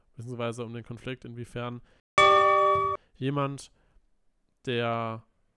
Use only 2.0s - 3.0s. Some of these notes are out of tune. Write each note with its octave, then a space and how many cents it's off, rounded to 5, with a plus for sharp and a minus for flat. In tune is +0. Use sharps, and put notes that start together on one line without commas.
G4 +0 D5 +35 C#6 +45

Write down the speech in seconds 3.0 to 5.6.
jemand, der